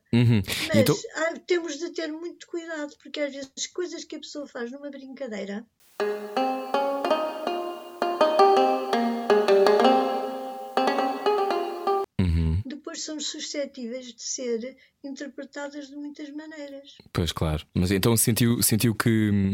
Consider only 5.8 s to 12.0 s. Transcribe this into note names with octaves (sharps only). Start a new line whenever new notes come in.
G#3
C4
C#4
F4
D#4
F4
F4
D#4
G4
C4
A#3
G#3
G3
G#3
A#3
C4
C4
C#4
C4
G#4
G4
F4
G4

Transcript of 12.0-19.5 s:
uhum. depois são suscetíveis de ser interpretadas de muitas maneiras. Pois claro. Mas então sentiu, sentiu que